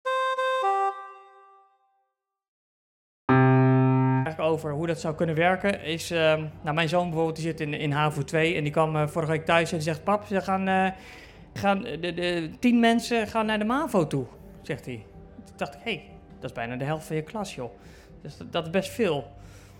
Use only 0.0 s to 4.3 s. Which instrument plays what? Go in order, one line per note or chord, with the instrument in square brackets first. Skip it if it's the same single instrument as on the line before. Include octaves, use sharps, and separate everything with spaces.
[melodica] C5
C5
G4
[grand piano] C3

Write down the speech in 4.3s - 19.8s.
eigenlijk over, hoe dat zou kunnen werken, is, uh, nou mijn zoon bijvoorbeeld, die zit in, in HAVO 2 en die kwam uh, vorige week thuis en zegt, pap, ze gaan, gaan de, de, tien mensen gaan naar de MAVO toe, zegt hij. Toen dacht ik, hé, hey, dat is bijna de helft van je klas, joh. Dus dat, is best veel.